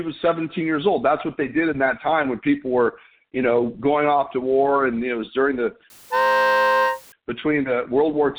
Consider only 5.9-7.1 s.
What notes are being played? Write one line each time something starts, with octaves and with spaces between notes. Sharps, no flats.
C5 A#5